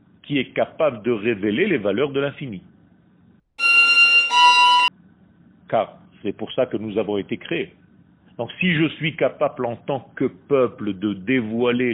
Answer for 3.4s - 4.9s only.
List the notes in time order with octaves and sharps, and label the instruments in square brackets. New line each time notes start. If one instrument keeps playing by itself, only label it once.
[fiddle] F6
B5 F6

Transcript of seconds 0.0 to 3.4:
qui est capable de révéler les valeurs de l'infini.